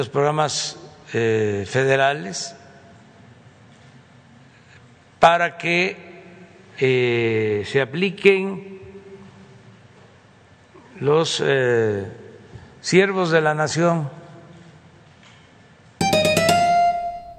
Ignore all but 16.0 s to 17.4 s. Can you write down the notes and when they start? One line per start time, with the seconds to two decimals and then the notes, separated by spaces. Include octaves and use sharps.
16.01 G5
16.13 D#5
16.25 D#5
16.37 E5
16.49 F5